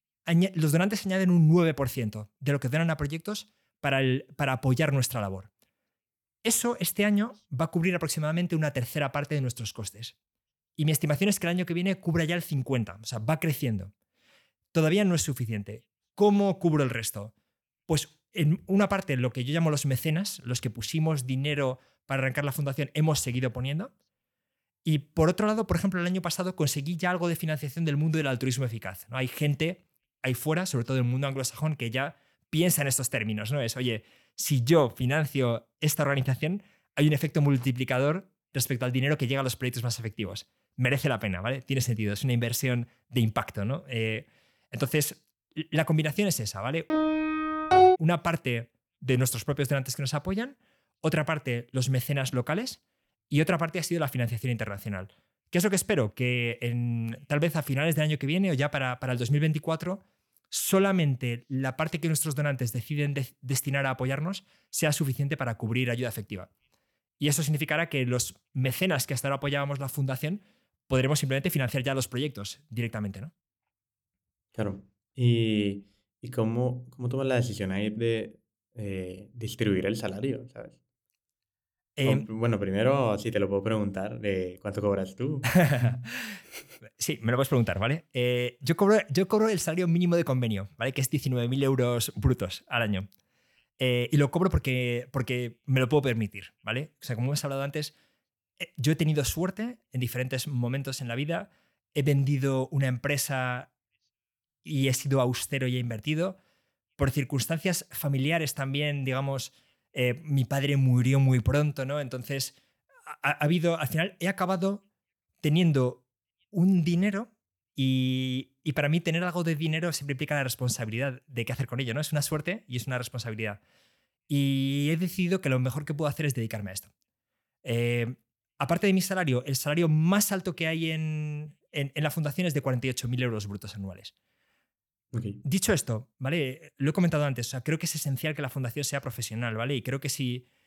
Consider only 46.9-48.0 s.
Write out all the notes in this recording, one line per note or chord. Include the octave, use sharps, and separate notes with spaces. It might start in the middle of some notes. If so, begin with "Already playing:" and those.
Already playing: D#4
F#4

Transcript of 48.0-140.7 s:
Una parte de nuestros propios donantes que nos apoyan, otra parte los mecenas locales y otra parte ha sido la financiación internacional. ¿Qué es lo que espero? Que en, tal vez a finales del año que viene o ya para, para el 2024 solamente la parte que nuestros donantes deciden destinar a apoyarnos sea suficiente para cubrir ayuda efectiva. Y eso significará que los mecenas que hasta ahora apoyábamos la fundación podremos simplemente financiar ya los proyectos directamente, ¿no? Claro. ¿Y, cómo, cómo tomas la decisión ahí de eh, distribuir el salario, sabes? Em, bueno, primero, si te lo puedo preguntar, ¿cuánto cobras tú? sí, me lo puedes preguntar, ¿vale? Eh, yo, cobro, yo cobro el salario mínimo de convenio, ¿vale? Que es 19.000 euros brutos al año. Eh, y lo cobro porque, porque me lo puedo permitir, ¿vale? O sea, como hemos hablado antes, eh, yo he tenido suerte en diferentes momentos en la vida. He vendido una empresa y he sido austero y he invertido. Por circunstancias familiares también, digamos, eh, mi padre murió muy pronto, ¿no? Entonces, ha, habido, al final, he acabado teniendo un dinero y, para mí tener algo de dinero siempre implica la responsabilidad de qué hacer con ello, ¿no? Es una suerte y es una responsabilidad. Y he decidido que lo mejor que puedo hacer es dedicarme a esto. Eh, aparte de mi salario, el salario más alto que hay en, en, en la fundación es de 48.000 euros brutos anuales. Dicho esto, ¿vale? Lo he comentado antes, creo que es esencial que la fundación sea profesional, ¿vale? Y creo que si